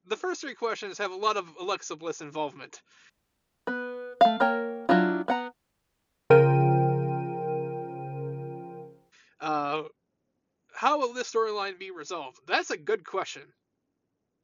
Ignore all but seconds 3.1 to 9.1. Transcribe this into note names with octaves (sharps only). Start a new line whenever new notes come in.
B3 B4
A3 F5
A#3 A#4 C#5 G5
F#3 D4 E4 F4
B3 F#5 A#5
C#3 F3 F4 A#4 G5 D#7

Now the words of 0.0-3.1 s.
The first three questions have a lot of Alexa Bliss involvement.